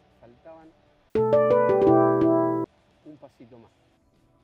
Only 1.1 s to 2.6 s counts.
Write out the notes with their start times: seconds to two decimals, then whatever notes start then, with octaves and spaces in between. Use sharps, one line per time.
1.15 B2 A3 A4
1.33 D5
1.51 B4
1.69 G4
1.82 G4
1.87 B2 A3 E4
2.21 E4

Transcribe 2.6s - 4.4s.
un pasito más.